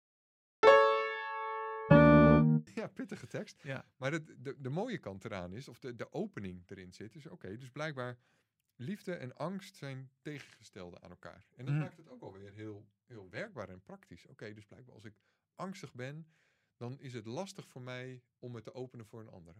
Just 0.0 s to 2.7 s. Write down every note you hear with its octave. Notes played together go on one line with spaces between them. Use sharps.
A4 C#5
D2 D#3 A#3 D4